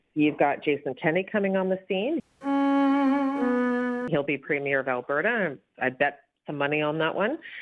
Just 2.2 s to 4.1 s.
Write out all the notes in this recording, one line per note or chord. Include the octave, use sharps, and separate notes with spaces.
C#4
B3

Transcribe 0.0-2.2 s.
You've got Jason Kenney coming on the scene.